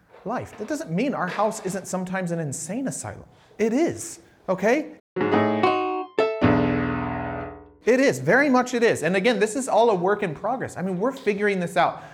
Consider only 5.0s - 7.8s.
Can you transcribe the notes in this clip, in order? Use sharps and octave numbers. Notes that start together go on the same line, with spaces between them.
G#2 F#3
A2 D#4 G#4
D#4 F#4 C6
A4 E5
B1 E2 D4